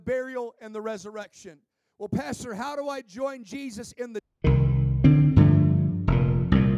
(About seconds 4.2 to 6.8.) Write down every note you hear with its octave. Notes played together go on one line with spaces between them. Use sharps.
C2 D#3
D3 C4
G2 D3 F3 A3
F1 A#2
C2 A#2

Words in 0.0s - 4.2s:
burial, and the resurrection. Well, Pastor, how do I join Jesus in the